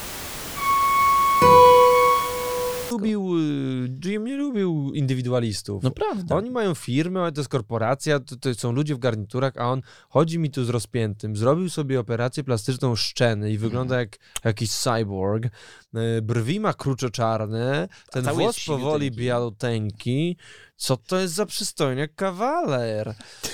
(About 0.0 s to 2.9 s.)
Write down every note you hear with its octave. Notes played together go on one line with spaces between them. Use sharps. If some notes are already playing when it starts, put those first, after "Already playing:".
C#6
B4